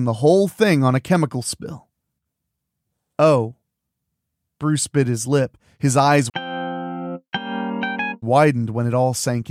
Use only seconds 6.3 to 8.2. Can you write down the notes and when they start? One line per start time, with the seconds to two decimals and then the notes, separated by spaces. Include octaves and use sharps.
6.36 F3 C4 G5
7.34 G3 A#3 C#4 G5
7.83 G5
7.99 G#5